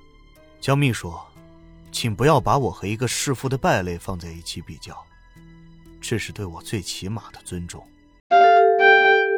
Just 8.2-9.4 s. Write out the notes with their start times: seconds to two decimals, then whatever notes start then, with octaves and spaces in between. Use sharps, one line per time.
8.32 G4 F5
8.44 A4
8.57 G4
8.81 G5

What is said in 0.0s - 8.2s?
江秘书，请不要把我和一个弑父的败类放在一起比较，这是对我最起码的尊重。